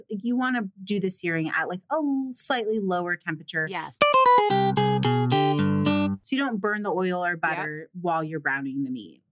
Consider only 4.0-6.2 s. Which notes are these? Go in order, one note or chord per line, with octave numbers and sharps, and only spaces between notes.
D5
C5
B4
G#4
C2 G4
C2 G#4
B2 G#4
D3 G4
G2
G2 D4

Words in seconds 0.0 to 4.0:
like you want to do the searing at like a slightly lower temperature Yes.